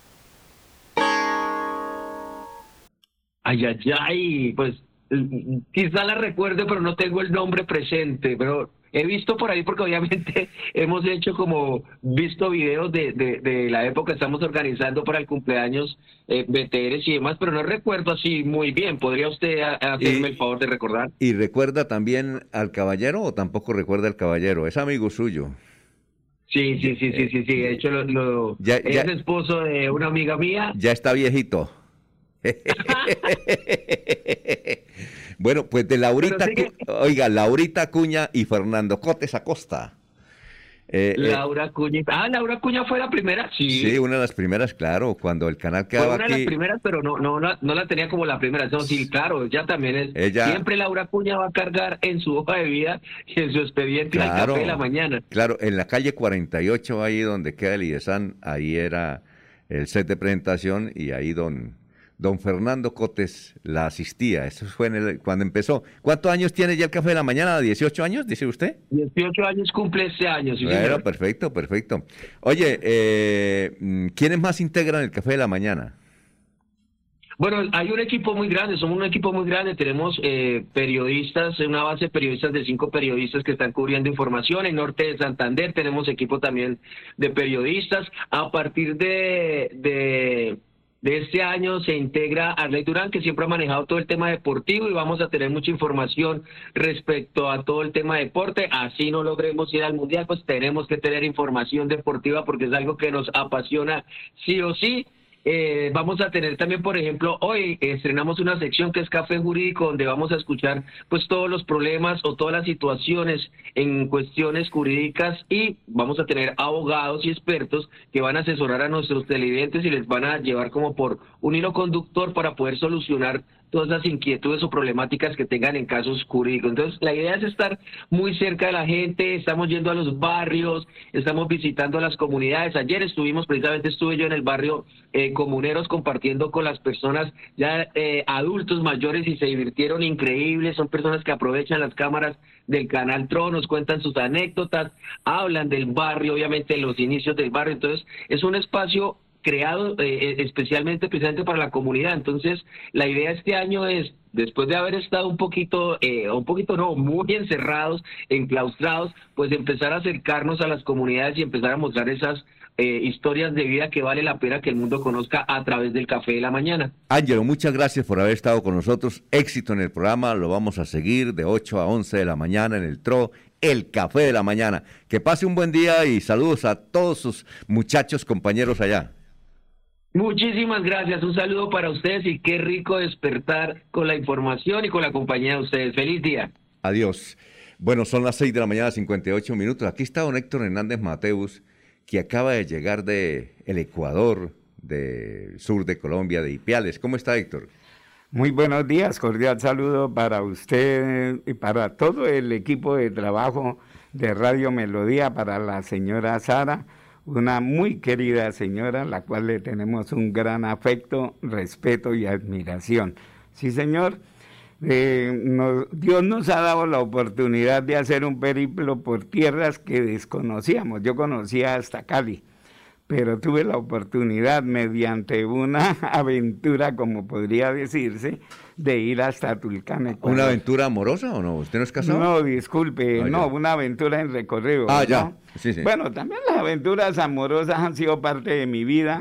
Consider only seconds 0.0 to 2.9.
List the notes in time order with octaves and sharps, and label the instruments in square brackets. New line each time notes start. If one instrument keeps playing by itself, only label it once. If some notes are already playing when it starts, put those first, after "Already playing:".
[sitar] G#3 C#4 D#4 [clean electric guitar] A#4 C#5 [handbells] A5 G#6